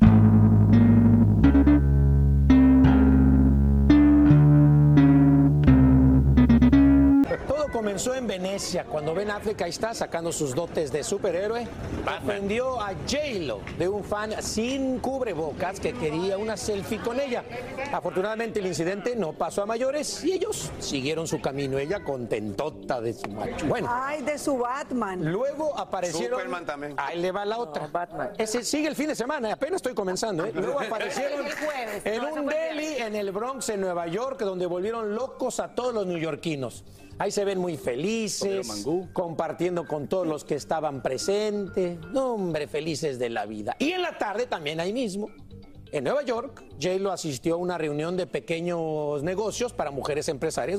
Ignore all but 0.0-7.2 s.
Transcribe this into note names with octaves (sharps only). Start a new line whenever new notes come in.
A1 G#2 A3
A#3
C#2 C#3 C#4
C#4
D4
C4
C#2 C#3
D4
D2 D3
C#4
C#2 C3 C4
B3
A#3
B3
C#4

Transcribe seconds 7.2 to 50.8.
Todo comenzó en Venecia, cuando Ben Affleck ahí está sacando sus dotes de superhéroe. Ofendió a J-Lo de un fan sin cubrebocas que quería una selfie con ella. Afortunadamente el incidente no pasó a mayores y ellos siguieron su camino. Ella contentota de su macho. Bueno, Ay, de su Batman. Luego aparecieron. Superman también. Ahí le va la otra. Ese sigue el fin de semana, apenas estoy comenzando. ¿eh? Luego aparecieron El jueves. en No, un deli en el Bronx, en Nueva York, donde volvieron locos a todos los neoyorquinos. Ahí se ven muy felices, compartiendo con todos los que estaban presentes. No, hombre, felices de la vida. Y en la tarde, también ahí mismo, en Nueva York, J-Lo asistió a una reunión de pequeños negocios para mujeres empresarias.